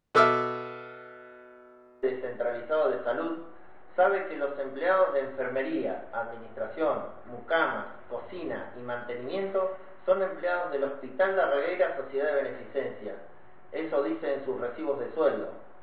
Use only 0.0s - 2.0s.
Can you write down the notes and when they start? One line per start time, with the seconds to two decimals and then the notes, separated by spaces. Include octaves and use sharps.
0.15 B2 A4 E5 D6 E6 F6